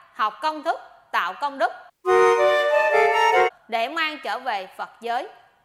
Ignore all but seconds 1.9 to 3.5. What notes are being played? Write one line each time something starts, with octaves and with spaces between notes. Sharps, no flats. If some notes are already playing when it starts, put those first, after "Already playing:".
F#4 A#4 C6 D#6
D5
D5 D#5 A5
G#4 A4 F5 D6
A4 A#5
F#4 A#4 C5 F#5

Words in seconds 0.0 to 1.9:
học công thức, tạo công đức,